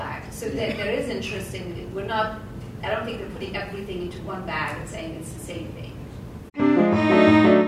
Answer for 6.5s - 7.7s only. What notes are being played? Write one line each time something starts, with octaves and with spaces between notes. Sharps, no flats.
C3 D4
F3 G#3
A2 D#4
F#3 A3 D4
A2
F#3 A3 D4